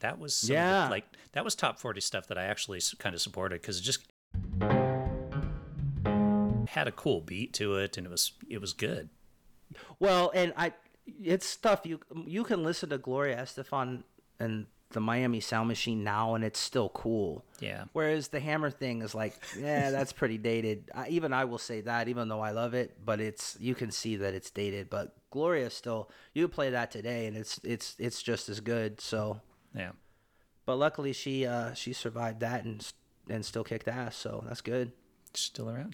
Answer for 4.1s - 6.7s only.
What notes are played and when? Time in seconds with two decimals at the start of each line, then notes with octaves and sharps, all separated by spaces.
4.34 F#2
4.43 F2
4.53 F#2
4.61 G#2
4.70 C3
5.06 D#3
5.32 C#3
5.43 D#3
5.78 C#3
5.96 F#2
6.05 G#2
6.49 A#2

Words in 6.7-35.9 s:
had a cool beat to it and it was it was good. Well, and I, it's stuff you you can listen to Gloria Estefan and the Miami Sound Machine now, and it's still cool. Yeah. Whereas the Hammer thing is like, yeah, that's pretty dated. I, even I will say that, even though I love it, but it's you can see that it's dated. But Gloria still, you play that today, and it's it's it's just as good. So, Yeah. but luckily she uh she survived that and and still kicked ass. So that's good. She's still around.